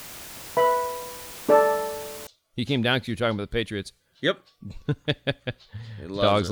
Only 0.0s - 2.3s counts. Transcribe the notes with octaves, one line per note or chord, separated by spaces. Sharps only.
B4 E5 B5
D4 A4 D5 A5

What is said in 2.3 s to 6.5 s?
He came down because you were talking about the Patriots. Yep. Dogs it.